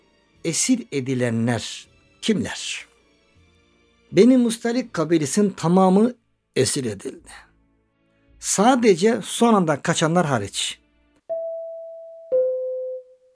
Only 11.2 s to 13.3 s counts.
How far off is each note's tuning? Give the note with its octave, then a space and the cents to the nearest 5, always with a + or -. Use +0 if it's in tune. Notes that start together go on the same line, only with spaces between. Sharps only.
E5 +0
C5 -35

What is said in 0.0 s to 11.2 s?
esir edilenler kimler? Beni Mustalik kabilesinin tamamı esir edildi. Sadece son anda kaçanlar hariç.